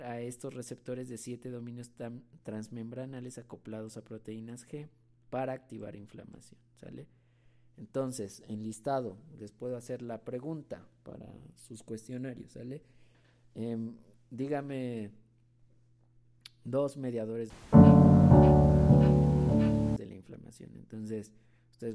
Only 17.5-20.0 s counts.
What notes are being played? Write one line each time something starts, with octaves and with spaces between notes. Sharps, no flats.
F#1 F#2 D3 A3
D2 D3 F#3 D4 F#4
D2 D3 F#3 B3
A2 A3 D4